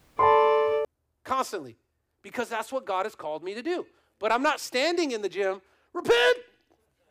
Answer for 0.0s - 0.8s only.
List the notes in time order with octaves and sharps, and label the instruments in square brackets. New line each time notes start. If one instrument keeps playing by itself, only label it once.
[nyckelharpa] A4 D5 [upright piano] A5 B5 C6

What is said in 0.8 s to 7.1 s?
Constantly. Because that's what God has called me to do. But I'm not standing in the gym, repent.